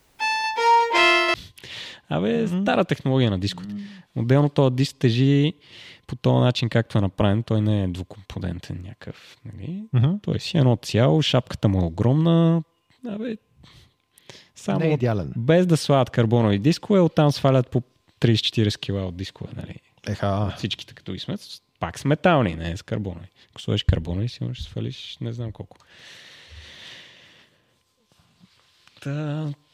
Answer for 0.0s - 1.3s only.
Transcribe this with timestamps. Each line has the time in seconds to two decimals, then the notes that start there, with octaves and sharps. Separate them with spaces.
0.20 A5
0.57 A#4 A#5
0.92 F4 E5